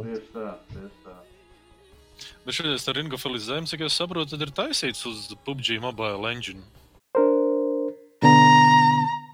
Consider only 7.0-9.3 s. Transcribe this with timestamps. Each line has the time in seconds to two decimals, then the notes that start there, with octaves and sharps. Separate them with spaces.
7.15 D4 A#4 C5
8.22 B2 D3 B3 A#5